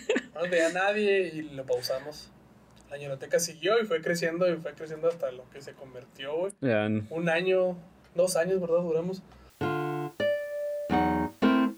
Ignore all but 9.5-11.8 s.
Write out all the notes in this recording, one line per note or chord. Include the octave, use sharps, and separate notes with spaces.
D3 F4
D5
E2 F#3 D#4 F#5
A3 C4 E4 A#4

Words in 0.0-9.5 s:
No nos veía nadie y lo pausamos. La ñeroteca siguió y fue creciendo y fue creciendo hasta lo que se convirtió, güey. Un año, dos años, ¿verdad? Duramos